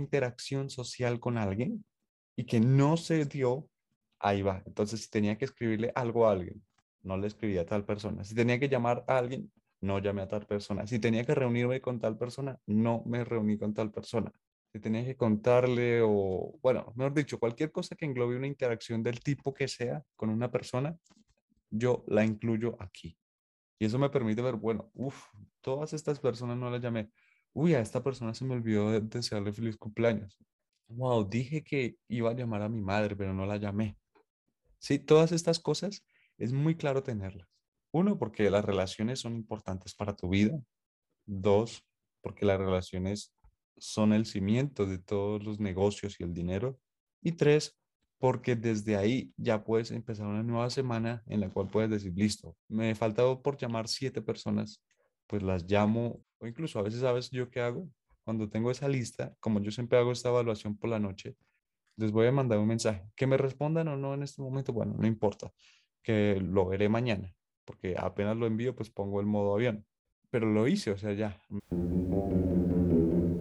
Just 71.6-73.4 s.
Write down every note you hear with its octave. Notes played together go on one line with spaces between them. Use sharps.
F2
F#2
G2
F#2
F2
F2
E2
F2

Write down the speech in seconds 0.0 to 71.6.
interacción social con alguien y que no se dio, ahí va. Entonces, si tenía que escribirle algo a alguien, no le escribía a tal persona. Si tenía que llamar a alguien, no llamé a tal persona. Si tenía que reunirme con tal persona, no me reuní con tal persona. Si tenía que contarle o, bueno, mejor dicho, cualquier cosa que englobe una interacción del tipo que sea con una persona, yo la incluyo aquí. Y eso me permite ver, bueno, uff, todas estas personas no las llamé. Uy, a esta persona se me olvidó de desearle feliz cumpleaños. Wow, dije que iba a llamar a mi madre, pero no la llamé. Sí, todas estas cosas es muy claro tenerlas. Uno, porque las relaciones son importantes para tu vida. Dos, porque las relaciones son el cimiento de todos los negocios y el dinero. Y tres, porque desde ahí ya puedes empezar una nueva semana en la cual puedes decir, listo, me falta por llamar siete personas, pues las llamo, o incluso a veces, ¿sabes yo qué hago? Cuando tengo esa lista, como yo siempre hago esta evaluación por la noche, les voy a mandar un mensaje. Que me respondan o no en este momento, bueno, no importa, que lo veré mañana, porque apenas lo envío, pues pongo el modo avión. Pero lo hice, o sea, ya,